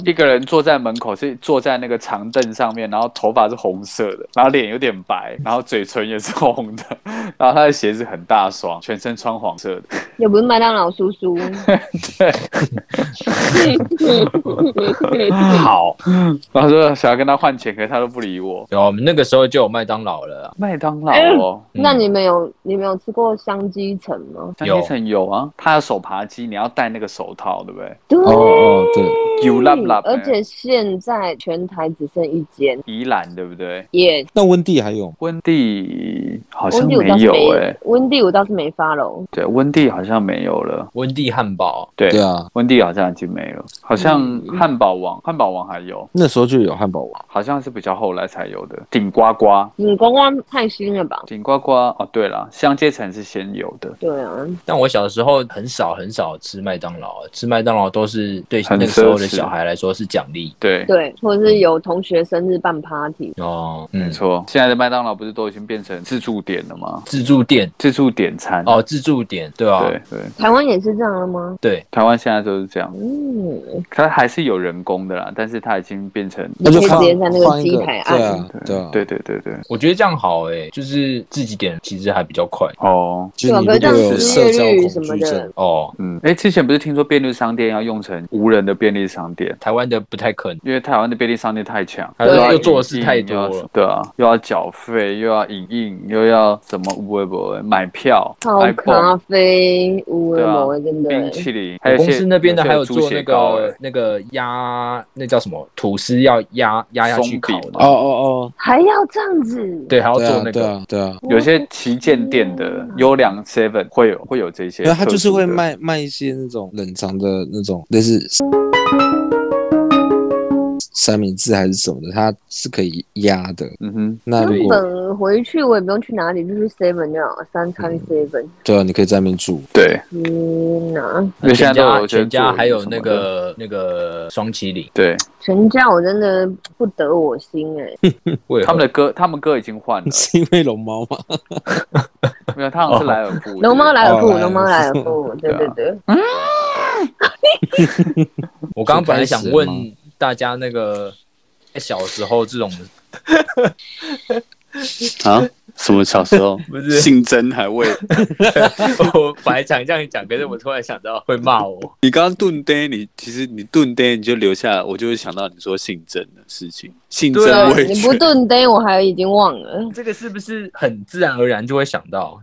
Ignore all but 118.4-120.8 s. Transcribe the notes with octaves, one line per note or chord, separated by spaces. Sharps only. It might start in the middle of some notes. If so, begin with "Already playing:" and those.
Already playing: C#4
G#4
B4 B5
D#6
C#4
E6
D#4
A#4
C#5
D#4
C#4 D#6
G#4
C#5
C#4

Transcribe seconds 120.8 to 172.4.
三明治还是什么的，它是可以压的。嗯哼，那如果本回去我也不用去哪里，就是 Seven 就好了，三餐 Seven。对啊，你可以在那边住。对，天哪！因为现在全家都有全家还有那个那个双麒麟，对，全家我真的不得我心 哎、他们的歌他们歌已经换了， 是因为龙猫吗？没有，他好像是莱尔富，龙猫莱尔富，哦。龙猫莱尔富，对对对，我刚刚本来想问大家那个小时候这种啊？什么小时候 不是姓曾还未？我本来想这样讲，可是我突然想到会骂我。你刚刚顿呆，你其实你顿呆你就留下，我就会想到你说姓曾的事情，姓曾未你不全顿呆，我还已经忘了，这个是不是很自然而然就会想到？